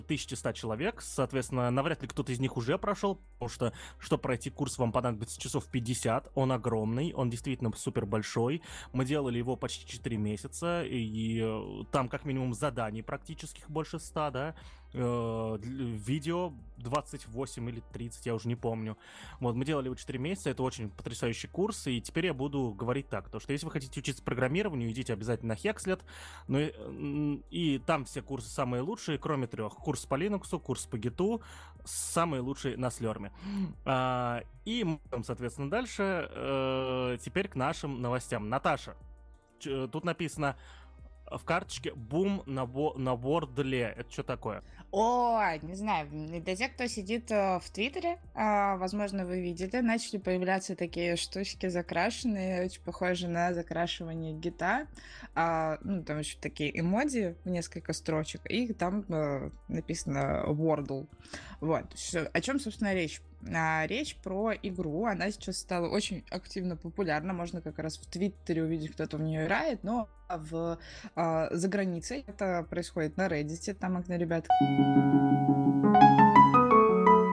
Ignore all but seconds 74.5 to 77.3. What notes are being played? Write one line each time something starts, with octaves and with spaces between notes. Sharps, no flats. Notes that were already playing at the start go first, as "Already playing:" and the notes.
Already playing: F#5
C#3
C#3
C#3
C#3
C#3
C#3
C#3
G#3
F#5
C#3 G#5
G#3 A5
C#3 B5
B3 D#6
A3 C#6
F#3
A3 B5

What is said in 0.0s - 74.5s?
1100 человек, соответственно, навряд ли кто-то из них уже прошел, потому что, чтобы пройти курс, вам понадобится часов 50, он огромный, он действительно супер большой. Мы делали его почти 4 месяца, и э, там как минимум заданий практических больше 100, да, э, видео 28 или 30, я уже не помню. Вот, мы делали его 4 месяца, это очень потрясающий курс, и теперь я буду говорить так, то что если вы хотите учиться программированию, идите обязательно на Hexlet, но и там все курсы самые лучшие, кроме трех. Курс по Linux, курс по Git, самые лучшие на Слерме. А, и, соответственно, дальше э, теперь к нашим новостям. Наташа, тут написано в карточке бум на, бо- на бордле. Это что такое? О, не знаю. Для тех, кто сидит э, в Твиттере, а, возможно, вы видели, начали появляться такие штучки закрашенные, очень похожие на закрашивание гита. А, ну, там еще такие эмодзи в несколько строчек, и там а, написано Wordle. Вот. О чем, собственно, речь? А, речь про игру. Она сейчас стала очень активно популярна. Можно как раз в Твиттере увидеть, кто-то в нее играет, но в, а, за границей это происходит на Reddit. Там ребята